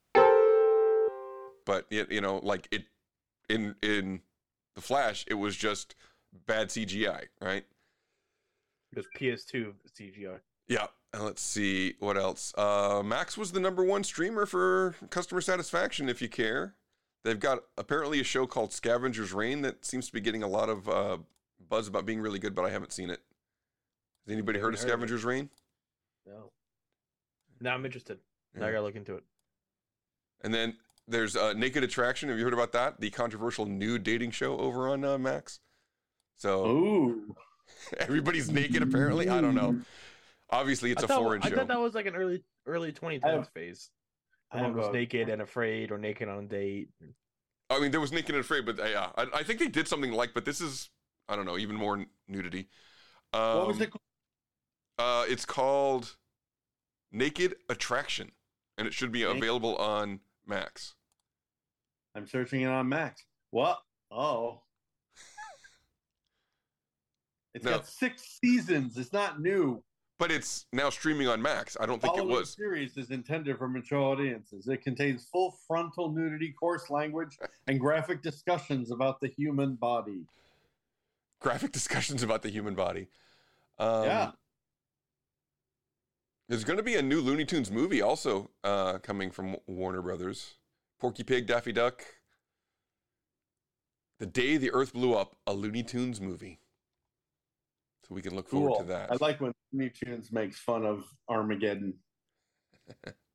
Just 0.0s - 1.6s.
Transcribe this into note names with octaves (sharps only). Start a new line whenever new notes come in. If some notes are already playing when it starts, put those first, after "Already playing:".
G4 A4 A#4 C5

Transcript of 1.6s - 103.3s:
But it, you know, like it in in the Flash, it was just bad CGI, right? Because PS2 CGI. Yeah. And let's see what else. Uh, Max was the number one streamer for customer satisfaction, if you care. They've got apparently a show called Scavenger's Reign that seems to be getting a lot of uh, buzz about being really good, but I haven't seen it. Has anybody heard of heard of. Scavenger's Reign? No. Now I'm interested. Now I gotta look into it. And then there's uh, Naked Attraction. Have you heard about that? The controversial nude dating show over on uh, Max. So Ooh. everybody's naked apparently. I don't know. Obviously, it's I a thought, foreign I show. I thought that was like an early early 2010s I phase. I One was naked and afraid, or naked on a date. I mean, there was Naked and Afraid, but uh, yeah, I, I think they did something like, but this is, I don't know, even more nudity. Um, what was it? called? Uh, it's called Naked Attraction, and it should be Naked- available on Max. I'm searching it on Max. What? Oh. It's No. got six seasons. It's not new. But it's now streaming on Max. I don't think it was. The series is intended for mature audiences. It contains full frontal nudity, coarse language, and graphic discussions about the human body. Graphic discussions about the human body. Um, Yeah. There's going to be a new Looney Tunes movie also uh, coming from Warner Brothers. Porky Pig, Daffy Duck. The Day the Earth Blew Up, a Looney Tunes movie. So we can look forward Cool. to that. I like when Looney Tunes makes fun of Armageddon.